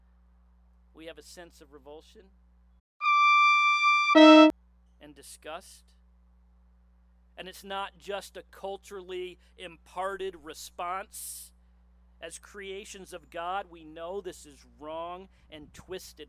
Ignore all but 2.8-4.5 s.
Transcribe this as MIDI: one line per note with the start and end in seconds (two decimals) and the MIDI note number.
3.03 4.15 86
4.15 4.46 63
4.15 4.44 76